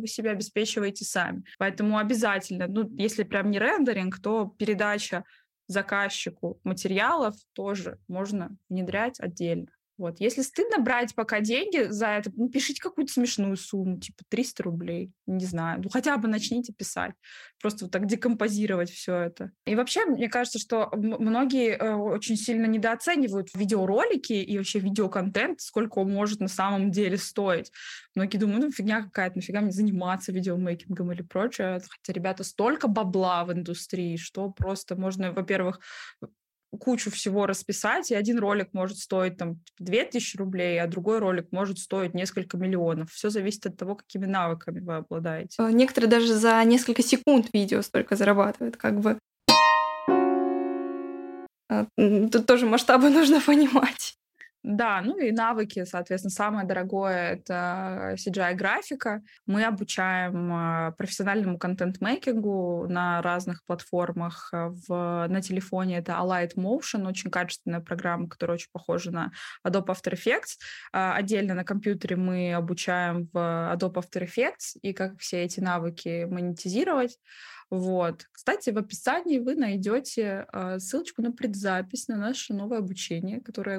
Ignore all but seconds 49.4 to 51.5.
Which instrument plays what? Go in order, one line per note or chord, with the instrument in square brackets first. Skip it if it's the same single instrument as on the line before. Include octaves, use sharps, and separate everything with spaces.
[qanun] D#5 A#5 C6
[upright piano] C#4 F4 F#4